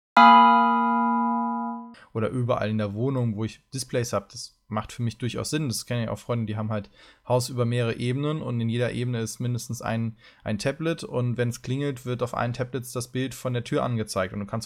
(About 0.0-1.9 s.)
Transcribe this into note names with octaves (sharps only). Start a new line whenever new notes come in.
A#3 F5 G#5 B5 D#6 F6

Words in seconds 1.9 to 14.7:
oder überall in der Wohnung, wo ich Displays habe. Das macht für mich durchaus Sinn. Das kenne ich auch Freunde, die haben halt Haus über mehrere Ebenen und in jeder Ebene ist mindestens ein, ein Tablet und wenn es klingelt, wird auf allen Tablets das Bild von der Tür angezeigt und du kannst